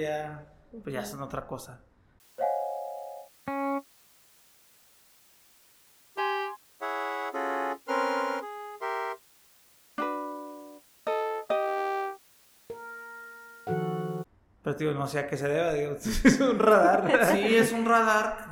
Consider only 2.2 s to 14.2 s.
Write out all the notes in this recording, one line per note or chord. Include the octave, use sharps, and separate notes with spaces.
C5 C#5 D#5 F5 F#5 G#5
C#4
G4 G#5 C6
E4 G#4 C#5 E5 F#5
C#4 F4 F#4 G#4 A4
C4 C#4 A#4 B4 C6 F6
G#4
G4 A#4 E5 C6
D4 F#4 B4
A4 D#5
G4 D#5
A#4
D#3 F3 F#4 A4 F#5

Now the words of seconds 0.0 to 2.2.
ya, pues ya son otra cosa.